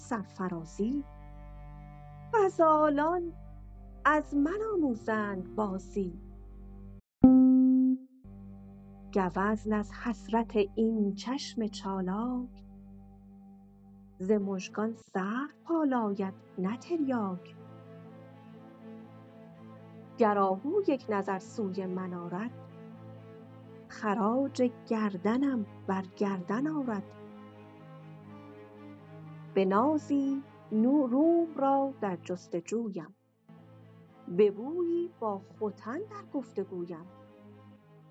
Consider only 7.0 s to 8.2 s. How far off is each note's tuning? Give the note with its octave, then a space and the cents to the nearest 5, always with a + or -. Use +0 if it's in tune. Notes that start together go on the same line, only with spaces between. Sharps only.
C4 -20